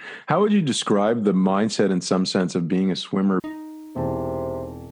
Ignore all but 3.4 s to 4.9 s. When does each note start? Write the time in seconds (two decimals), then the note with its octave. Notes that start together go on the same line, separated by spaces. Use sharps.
3.44 D#4
3.95 E1 C3 C4 A5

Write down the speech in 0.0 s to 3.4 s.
How would you describe the mindset, in some sense, of being a swimmer?